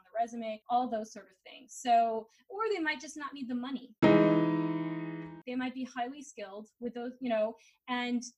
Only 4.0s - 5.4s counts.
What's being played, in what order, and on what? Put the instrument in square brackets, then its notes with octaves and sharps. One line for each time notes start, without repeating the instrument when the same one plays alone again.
[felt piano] E3 G#3 D#4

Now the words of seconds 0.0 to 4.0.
the resume all those sort of things. So or they might just not need the money.